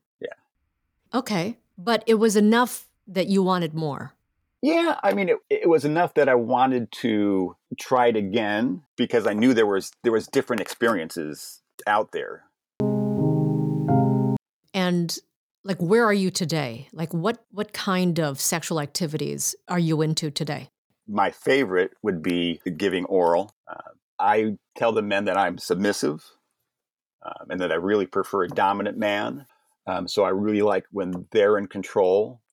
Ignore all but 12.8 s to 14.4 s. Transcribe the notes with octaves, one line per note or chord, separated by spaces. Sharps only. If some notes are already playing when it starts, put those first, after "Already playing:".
Already playing: C3 G#3
C3 D#3 G#3
C3 G#3 F5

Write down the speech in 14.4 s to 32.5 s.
And like, where are you today? Like, what what kind of sexual activities are you into today? My favorite would be giving oral. Uh, I tell the men that I'm submissive um, and that I really prefer a dominant man. Um, so I really like when they're in control.